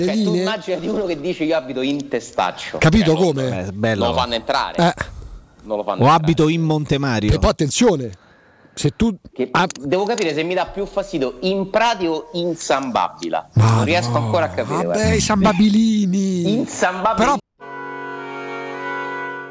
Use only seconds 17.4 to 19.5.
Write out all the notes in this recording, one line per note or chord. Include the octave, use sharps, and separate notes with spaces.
C#3 F#3 A#3 C#4 B4
A#4
B4